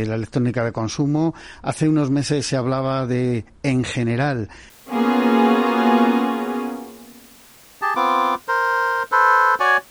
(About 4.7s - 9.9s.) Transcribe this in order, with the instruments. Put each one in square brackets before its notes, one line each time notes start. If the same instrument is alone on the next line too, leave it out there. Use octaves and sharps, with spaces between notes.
[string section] A#3 B3 C#4 F4 F#4 G#4
[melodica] G4 G#4 A5
B3 C4 F4 D6
A#4 C5
A4 B4 C5
F#4 C#5 D5 G#5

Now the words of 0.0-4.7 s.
la electrónica de consumo. Hace unos meses se hablaba de, en general,